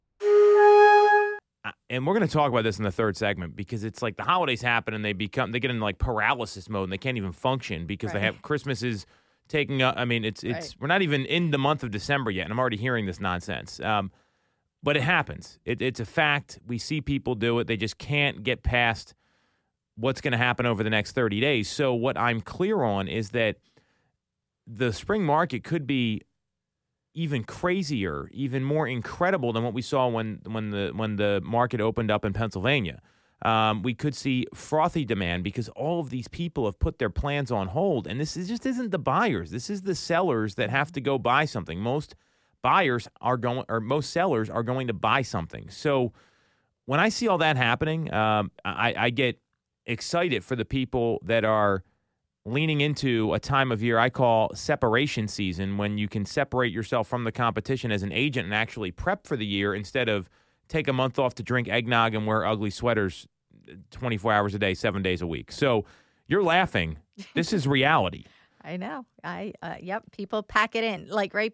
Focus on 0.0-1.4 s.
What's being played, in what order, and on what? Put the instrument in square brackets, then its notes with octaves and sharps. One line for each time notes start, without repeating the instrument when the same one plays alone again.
[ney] G#4
[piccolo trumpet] G#5